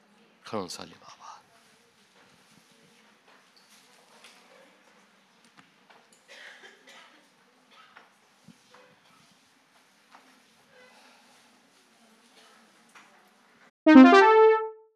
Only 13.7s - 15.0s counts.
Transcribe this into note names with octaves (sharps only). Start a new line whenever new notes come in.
D#4
C4
F4
G4
A4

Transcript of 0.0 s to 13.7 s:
خلونا نصلي مع بعض